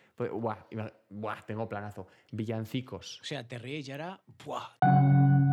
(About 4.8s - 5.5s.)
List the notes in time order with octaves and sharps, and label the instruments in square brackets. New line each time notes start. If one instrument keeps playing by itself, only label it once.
[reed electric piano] C#3 F#3 C#4 F#5